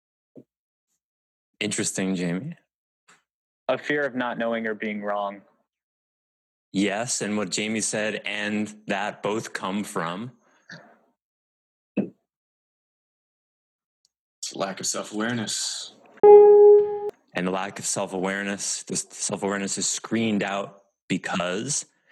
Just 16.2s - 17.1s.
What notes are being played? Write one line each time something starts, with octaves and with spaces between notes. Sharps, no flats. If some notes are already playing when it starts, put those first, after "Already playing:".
G#4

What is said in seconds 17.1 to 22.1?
And the lack of self awareness. This self awareness is screened out because,